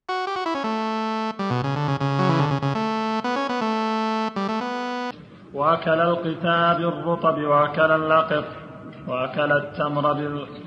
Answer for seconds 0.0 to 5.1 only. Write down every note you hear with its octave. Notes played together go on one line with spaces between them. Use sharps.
F#4
G4
F#4
E4
C#4
A3
G3
B2
C#3
D3
C#3
C#3
F#3
E3
D3
C#3
C#3
A3
B3
C#4
B3
A3
G3
A3
B3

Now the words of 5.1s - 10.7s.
وأكل القتاء بالرطب وأكل اللقط. وأكل التمر بال...